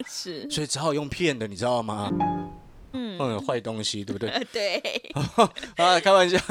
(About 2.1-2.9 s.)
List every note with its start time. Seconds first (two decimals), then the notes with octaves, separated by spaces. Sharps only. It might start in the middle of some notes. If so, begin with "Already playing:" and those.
Already playing: G2 D3 F3
2.20 G#5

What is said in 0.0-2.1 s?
是，所以只好用骗的，你知道吗？